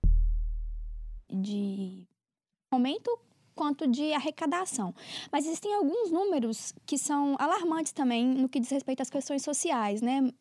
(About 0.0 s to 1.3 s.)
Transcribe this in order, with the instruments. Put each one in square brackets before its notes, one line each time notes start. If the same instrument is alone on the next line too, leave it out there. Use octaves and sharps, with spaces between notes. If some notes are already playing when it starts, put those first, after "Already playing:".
[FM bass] D#1